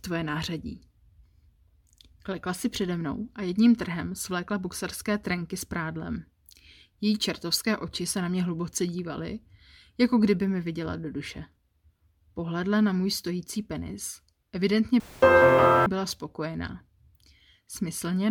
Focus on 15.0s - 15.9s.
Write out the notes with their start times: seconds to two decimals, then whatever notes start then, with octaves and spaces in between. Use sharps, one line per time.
15.22 F2 C5
15.41 C3
15.58 F2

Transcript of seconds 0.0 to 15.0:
tvoje nářadí. Klekla si přede mnou a jedním trhem svlékla boxerské trenky s prádlem. Její čertovské oči se na mě hluboce dívaly, jako kdyby mi viděla do duše. Pohledla na můj stojící penis. Evidentně